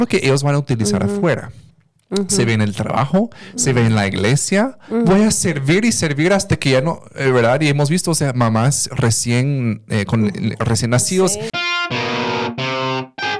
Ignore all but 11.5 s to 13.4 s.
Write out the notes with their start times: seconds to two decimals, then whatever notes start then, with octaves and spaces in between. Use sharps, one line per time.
11.54 F4
11.91 B2 A#3
12.58 C3
13.19 G#4 G5